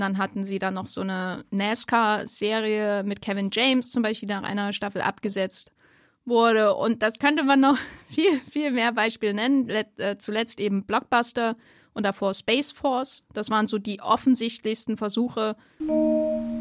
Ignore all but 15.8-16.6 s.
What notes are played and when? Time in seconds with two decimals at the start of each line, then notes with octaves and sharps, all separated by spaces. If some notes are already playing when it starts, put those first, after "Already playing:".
Already playing: D#4
15.89 A#3 D#5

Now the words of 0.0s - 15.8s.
Dann hatten sie dann noch so eine NASCAR-Serie mit Kevin James zum Beispiel nach einer Staffel abgesetzt wurde. Und das könnte man noch viel, viel mehr Beispiele nennen. Let, äh, zuletzt eben Blockbuster und davor Space Force. Das waren so die offensichtlichsten Versuche,